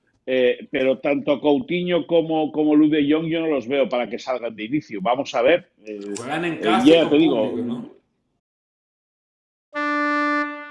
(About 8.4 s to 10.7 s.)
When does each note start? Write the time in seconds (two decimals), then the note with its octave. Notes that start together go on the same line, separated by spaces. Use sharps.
9.75 D4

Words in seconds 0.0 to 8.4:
pero tanto Coutinho como, como Luz de Jong yo no los veo para que salgan de inicio. Vamos a ver. Juegan en casa. te digo,